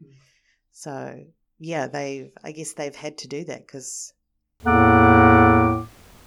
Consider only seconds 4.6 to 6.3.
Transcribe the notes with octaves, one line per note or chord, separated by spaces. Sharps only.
E2 A2 A#3 A4 F#5 D6